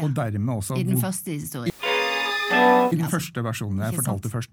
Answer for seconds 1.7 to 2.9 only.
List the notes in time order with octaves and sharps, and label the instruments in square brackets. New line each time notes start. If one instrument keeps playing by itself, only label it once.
[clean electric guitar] A#3 C#4 F4 [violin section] G#4 D#6 A6 [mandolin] B4
[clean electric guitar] F#2 G3 E5 [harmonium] B3 [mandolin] D4 A5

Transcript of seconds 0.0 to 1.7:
Og dermed også... I den første historien?